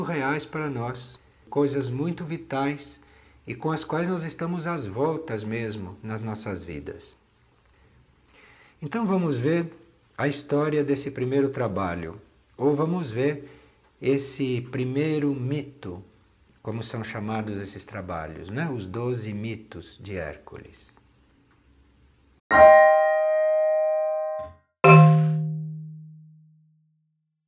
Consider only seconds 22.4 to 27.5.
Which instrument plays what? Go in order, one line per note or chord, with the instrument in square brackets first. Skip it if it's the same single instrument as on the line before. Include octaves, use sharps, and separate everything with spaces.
[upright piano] D#5 G5 C6 F6 A#6
[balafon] D#3 G4 F5